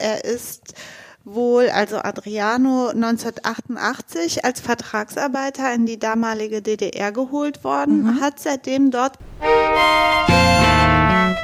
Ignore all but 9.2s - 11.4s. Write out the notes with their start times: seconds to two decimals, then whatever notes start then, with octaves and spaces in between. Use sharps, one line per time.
9.42 D#4 G4 A#4
9.77 F5 C6
10.28 F2 A#2 C5 A5
10.59 D#2 A2 D#3 A3
11.09 F#3 E5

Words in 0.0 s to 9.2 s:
Er ist wohl, also Adriano, 1988 als Vertragsarbeiter in die damalige DDR geholt worden, hat seitdem dort